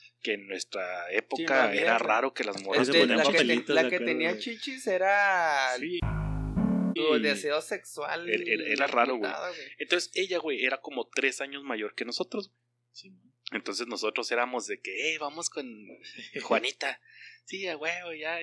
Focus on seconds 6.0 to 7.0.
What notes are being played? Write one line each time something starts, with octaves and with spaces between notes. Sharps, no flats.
G#1
F#3 A3 C4